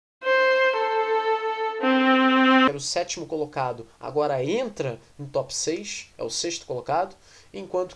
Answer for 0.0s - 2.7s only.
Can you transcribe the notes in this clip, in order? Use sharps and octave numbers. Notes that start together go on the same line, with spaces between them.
C5
A4
C4